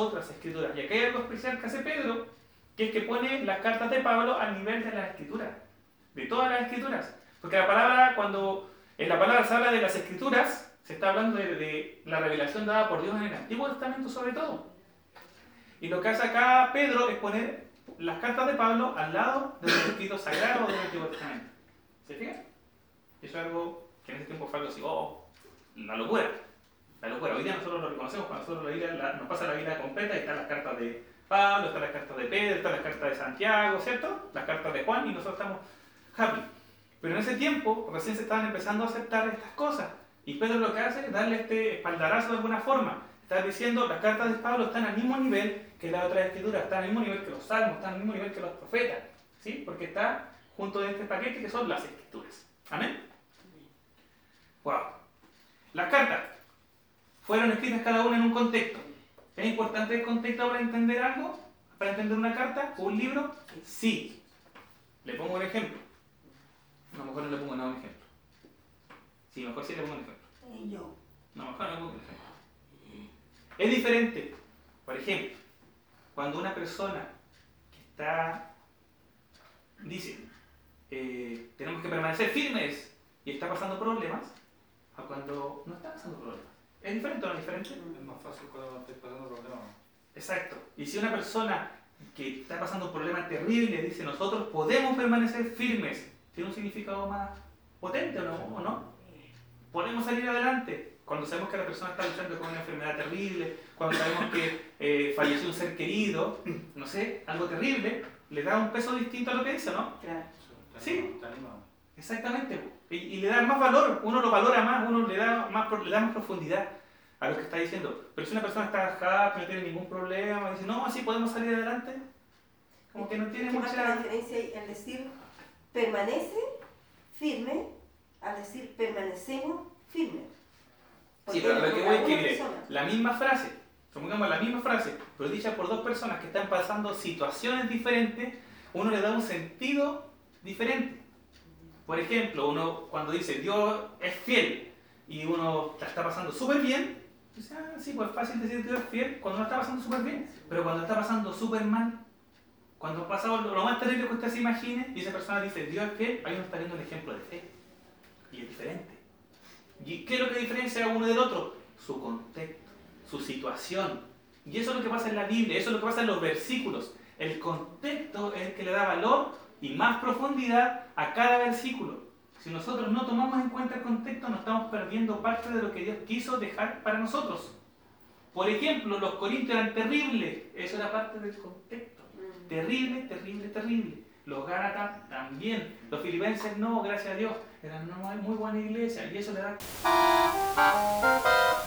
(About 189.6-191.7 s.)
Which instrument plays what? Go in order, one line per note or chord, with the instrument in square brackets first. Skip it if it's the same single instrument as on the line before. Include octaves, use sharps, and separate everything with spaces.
[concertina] E4 F4 F#5 G#5 A#5 D6
G4
D4 G#4 G5 B5 C#6 F6
G#3
C4 A#4 F5
B4 C5 D#5 F5 F#5 C6